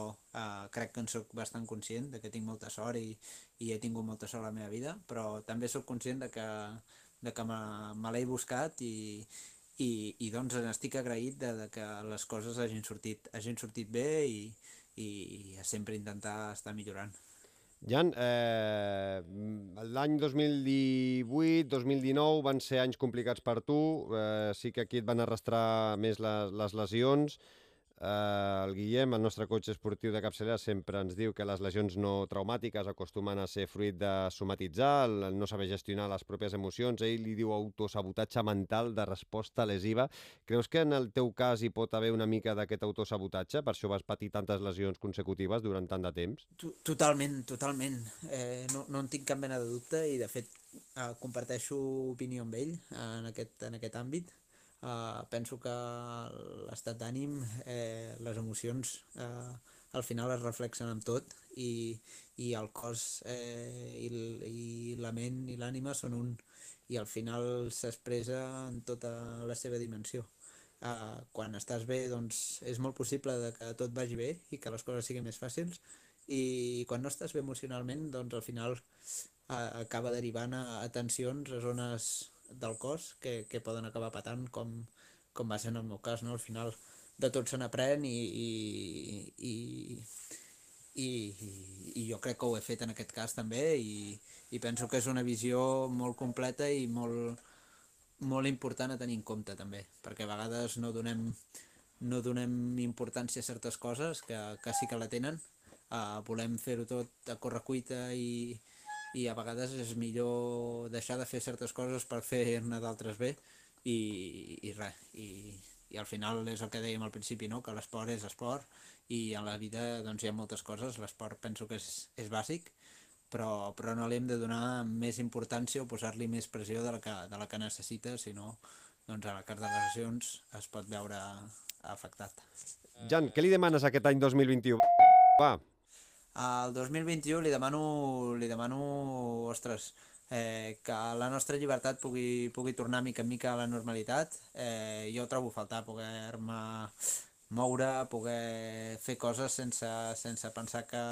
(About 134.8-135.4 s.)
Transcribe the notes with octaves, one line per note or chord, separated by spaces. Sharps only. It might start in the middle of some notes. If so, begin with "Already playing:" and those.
Already playing: F5
F#5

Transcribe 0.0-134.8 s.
uh, crec que en sóc bastant conscient de que tinc molta sort i, i he tingut molta sort a la meva vida, però també sóc conscient de que, de que me, me l'he buscat i, i, i doncs estic agraït de, de que les coses hagin sortit, hagin sortit bé i, i, sempre intentar estar millorant. Jan, eh, l'any 2018-2019 van ser anys complicats per tu, eh, sí que aquí et van arrastrar més les, les lesions, Eh, el Guillem, el nostre cotxe esportiu de capçalera, sempre ens diu que les lesions no traumàtiques acostumen a ser fruit de somatitzar, el no saber gestionar les pròpies emocions. Ell li diu autosabotatge mental de resposta lesiva. Creus que en el teu cas hi pot haver una mica d'aquest autosabotatge? Per això vas patir tantes lesions consecutives durant tant de temps? Totalment, totalment. Eh, no, no en tinc cap mena de dubte i, de fet, eh, comparteixo opinió amb ell en aquest, en aquest àmbit Uh, penso que l'estat d'ànim, eh, les emocions, eh, al final es reflexen amb tot i, i el cos eh, i, i la ment i l'ànima són un i al final s'expressa en tota la seva dimensió. Uh, quan estàs bé doncs és molt possible de que tot vagi bé i que les coses siguin més fàcils i quan no estàs bé emocionalment doncs al final uh, acaba derivant a, a tensions, a zones del cos que, que poden acabar patant com, com va ser en el meu cas, no? Al final de tot se n'aprèn i, i, i, i, i jo crec que ho he fet en aquest cas també i, i penso que és una visió molt completa i molt, molt important a tenir en compte també, perquè a vegades no donem, no donem importància a certes coses que, que sí que la tenen, uh, volem fer-ho tot a correcuita i, i a vegades és millor deixar de fer certes coses per fer-ne d'altres bé i, i res, i, i al final és el que dèiem al principi, no? que l'esport és esport i en la vida doncs, hi ha moltes coses, l'esport penso que és, és bàsic, però, però no li hem de donar més importància o posar-li més pressió de la que, de la que necessita, sinó doncs, a la cas de les lesions es pot veure afectat. Jan, què li demanes aquest any 2021?